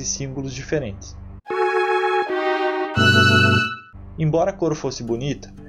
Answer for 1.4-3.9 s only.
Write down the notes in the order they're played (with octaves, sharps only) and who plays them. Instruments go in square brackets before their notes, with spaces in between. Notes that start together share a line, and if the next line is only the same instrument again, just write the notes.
[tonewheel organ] F#4 A4 [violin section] G#5
[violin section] D#4 G4 [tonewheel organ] F#4
[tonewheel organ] G2 B2 A3 [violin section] E6 F#6